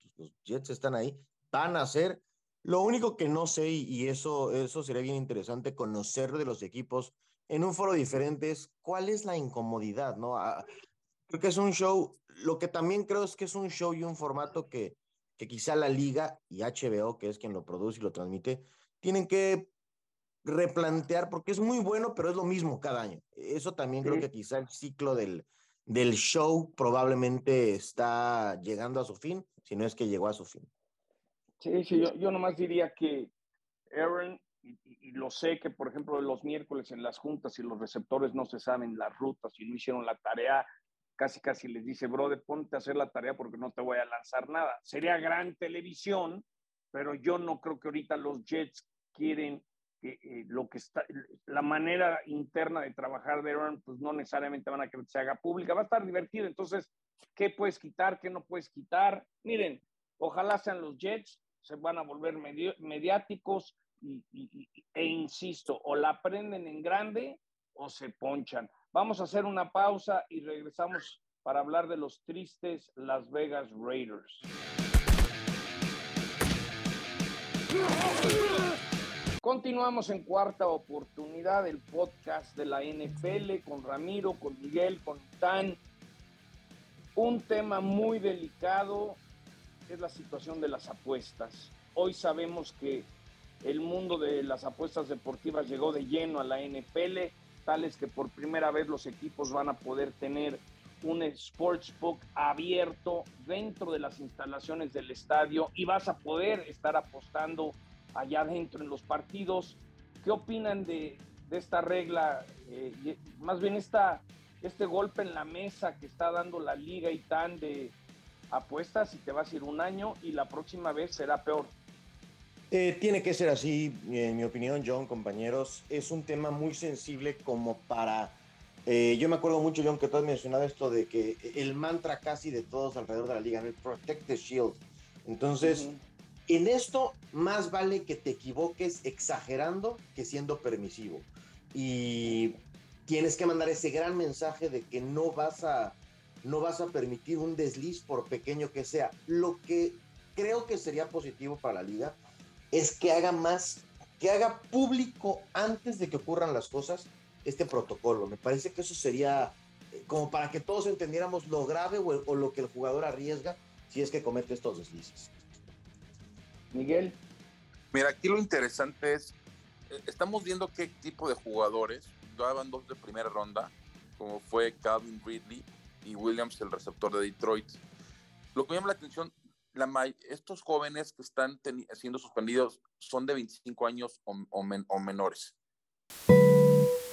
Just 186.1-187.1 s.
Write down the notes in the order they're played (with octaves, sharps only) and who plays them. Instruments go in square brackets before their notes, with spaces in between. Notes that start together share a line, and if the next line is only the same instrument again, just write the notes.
[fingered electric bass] D3 F#3 G#3 [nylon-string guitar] B4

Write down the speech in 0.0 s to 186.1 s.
Pues, los Jets están ahí, van a ser. Lo único que no sé, y eso, eso sería bien interesante conocer de los equipos en un foro diferente, es cuál es la incomodidad, ¿no? Ah, creo que es un show, lo que también creo es que es un show y un formato que, que quizá la liga y HBO, que es quien lo produce y lo transmite, tienen que replantear, porque es muy bueno, pero es lo mismo cada año. Eso también creo que quizá el ciclo del, del show probablemente está llegando a su fin, si no es que llegó a su fin. Sí, sí, yo, yo nomás diría que Aaron, y, lo sé que, por ejemplo, los miércoles en las juntas y los receptores no se saben las rutas y no hicieron la tarea, casi casi les dice, brother, ponte a hacer la tarea porque no te voy a lanzar nada. Sería gran televisión, pero yo no creo que ahorita los Jets quieren eh, lo que está, la manera interna de trabajar de Aaron, pues no necesariamente van a que se haga pública, va a estar divertido. Entonces, ¿qué puedes quitar? ¿Qué no puedes quitar? Miren, ojalá sean los Jets, se van a volver mediáticos e insisto, o la prenden en grande o se ponchan. Vamos a hacer una pausa y regresamos para hablar de los tristes Las Vegas Raiders. Continuamos en cuarta oportunidad del podcast de la NFL con Ramiro, con Miguel, con Tan. Un tema muy delicado es la situación de las apuestas. Hoy sabemos que el mundo de las apuestas deportivas llegó de lleno a la NFL, tales que por primera vez los equipos van a poder tener un sportsbook abierto dentro de las instalaciones del estadio y vas a poder estar apostando allá adentro en los partidos. ¿Qué opinan de, esta regla? Eh, más bien esta, este golpe en la mesa que está dando la liga y tan de apuestas y te vas a ir un año y la próxima vez será peor. Eh, tiene que ser así, en mi opinión, John, compañeros. Es un tema muy sensible como para... Eh, yo me acuerdo mucho, John, que tú has mencionado esto de que el mantra casi de todos alrededor de la liga, el Protect the Shield. Entonces, en esto más vale que te equivoques exagerando que siendo permisivo. Y tienes que mandar ese gran mensaje de que no vas a no vas a permitir un desliz por pequeño que sea. Lo que creo que sería positivo para la liga es que haga más, que haga público antes de que ocurran las cosas este protocolo. Me parece que eso sería eh, como para que todos entendiéramos lo grave o, o lo que el jugador arriesga si es que comete estos deslices. Miguel. Mira, aquí lo interesante es, eh, estamos viendo qué tipo de jugadores, daban dos de primera ronda, como fue Calvin Ridley y Williams, el receptor de Detroit. Lo que me llama la atención, la, estos jóvenes que están siendo suspendidos son de 25 años o, o, menores.